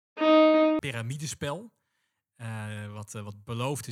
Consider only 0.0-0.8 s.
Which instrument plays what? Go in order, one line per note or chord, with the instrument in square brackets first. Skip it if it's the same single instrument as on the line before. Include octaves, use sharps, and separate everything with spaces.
[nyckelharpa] D#4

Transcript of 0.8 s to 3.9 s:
piramidespel. Eh, wat, eh, wat beloofde